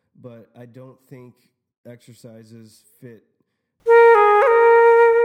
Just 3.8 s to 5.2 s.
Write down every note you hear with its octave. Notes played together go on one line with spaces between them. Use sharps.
A#4
G#4
C#5
A#4